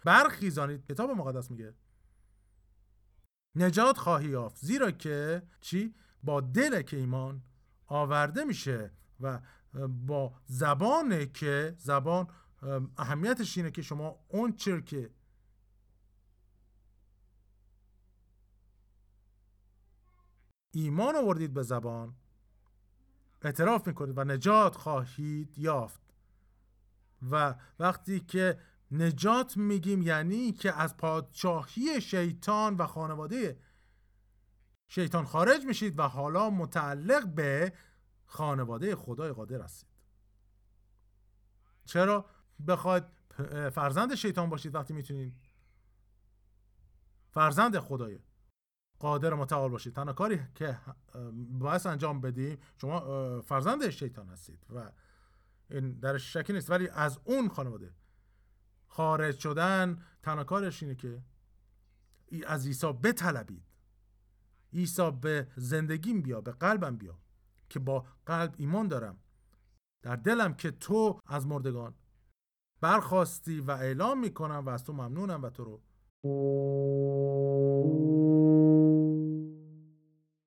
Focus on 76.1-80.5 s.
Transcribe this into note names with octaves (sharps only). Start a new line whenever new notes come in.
C#3
D#3